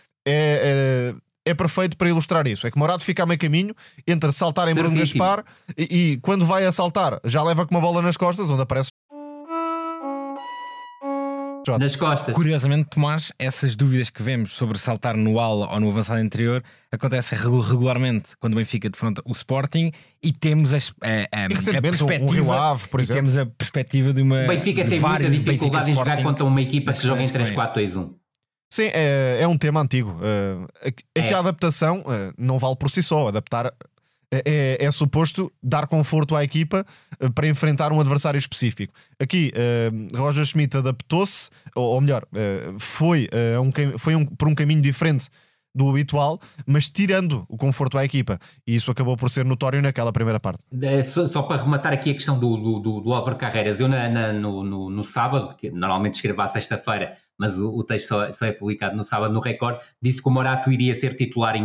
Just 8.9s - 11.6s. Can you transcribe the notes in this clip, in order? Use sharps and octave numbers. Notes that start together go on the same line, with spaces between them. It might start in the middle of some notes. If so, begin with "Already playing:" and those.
D4
E4
C#4
B5
C#4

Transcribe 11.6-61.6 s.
Jota. Nas costas. Curiosamente, Tomás, essas dúvidas que vemos sobre saltar no ala ou no avançado anterior acontecem regularmente quando o Benfica defronta o Sporting e temos as, a, a, a perspectiva. Um, um Rio Ave, por exemplo. temos a perspectiva de uma. O Benfica tem muita dificuldade em jogar contra uma equipa que joga em 3-4-2-1. Sim, é, é um tema antigo. É, é, é que a adaptação é, não vale por si só. Adaptar é, é, é, suposto dar conforto à equipa uh, para enfrentar um adversário específico. Aqui, uh, Roger Schmidt adaptou-se, ou, ou, melhor, uh, foi, um, foi um, por um caminho diferente do habitual, mas tirando o conforto à equipa. E isso acabou por ser notório naquela primeira parte. Só, só para rematar aqui a questão do, do, do, do Álvaro Carreiras, eu na, na, no, no, no, sábado, que normalmente escrevo à sexta-feira, mas o, o texto só, só, é publicado no sábado no Record, disse que o Morato iria ser titular em